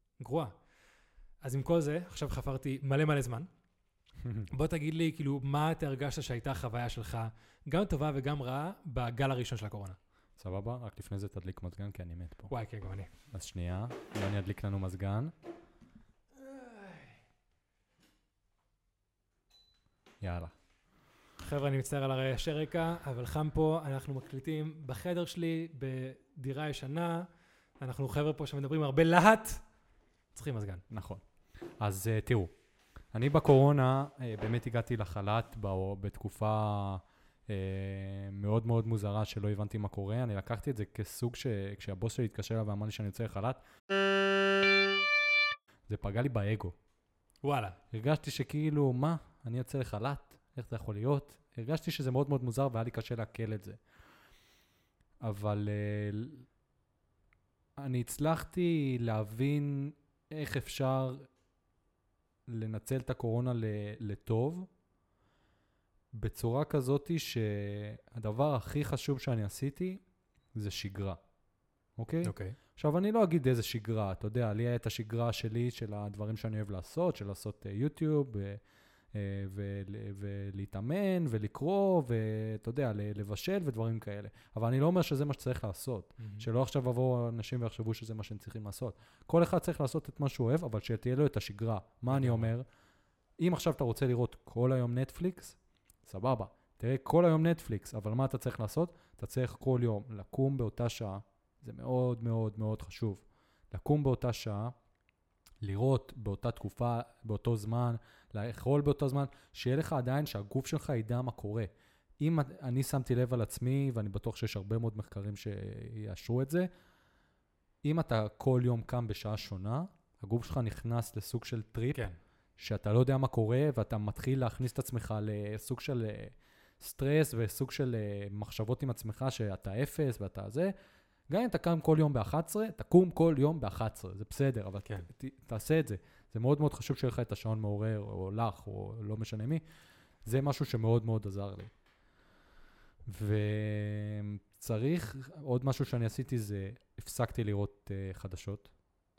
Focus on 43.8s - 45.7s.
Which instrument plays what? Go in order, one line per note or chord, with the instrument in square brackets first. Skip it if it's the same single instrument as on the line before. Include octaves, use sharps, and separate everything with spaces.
[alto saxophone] G3
[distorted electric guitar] D5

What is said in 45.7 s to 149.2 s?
זה פגע לי באגו. וואלה. הרגשתי שכאילו, מה, אני יוצא לחל"ת? איך זה יכול להיות? הרגשתי שזה מאוד מאוד מוזר והיה לי קשה לעכל את זה. אבל אני הצלחתי להבין איך אפשר לנצל את הקורונה לטוב, בצורה כזאתי שהדבר הכי חשוב שאני עשיתי זה שגרה, אוקיי? אוקיי. עכשיו, אני לא אגיד איזה שגרה, אתה יודע, לי את השגרה שלי של הדברים שאני אוהב לעשות, של לעשות אה, יוטיוב, ול- ולהתאמן ולקרוא, ואתה יודע, לבשל ודברים כאלה. אבל אני לא אומר שזה מה שצריך לעשות. מהמם. שלא עכשיו יבואו אנשים ויחשבו שזה מה שהם צריכים לעשות. כל אחד צריך לעשות את מה שהוא אוהב, אבל שתהיה לו את השגרה. מה אני. אומר? אם עכשיו אתה רוצה לראות כל היום נטפליקס, סבבה. תראה כל היום נטפליקס, אבל מה אתה צריך לעשות? אתה צריך כל יום לקום באותה שעה, זה מאוד מאוד מאוד חשוב. לקום באותה שעה, לראות באותה תקופה, באותו זמן, לאכול באותו זמן, שיהיה לך עדיין שהגוף שלך ידע מה קורה. אם אני שמתי לב על עצמי, ואני בטוח שיש הרבה מאוד מחקרים שיאשרו את זה, אם אתה כל יום קם בשעה שונה, הגוף שלך נכנס לסוג של טריפ, כן. שאתה לא יודע מה קורה, ואתה מתחיל להכניס את עצמך לסוג של אה, סטרס וסוג של אה, מחשבות עם עצמך שאתה אפס ואתה זה. גם אם אתה קם כל יום ב-11, תקום כל יום ב-11, זה בסדר, אבל כן. ת, תעשה את זה. זה מאוד מאוד חשוב שיהיה לך את השעון מעורר, או לך, או לא משנה מי. זה משהו שמאוד מאוד עזר לי. וצריך, עוד משהו שאני עשיתי זה, הפסקתי לראות uh, חדשות.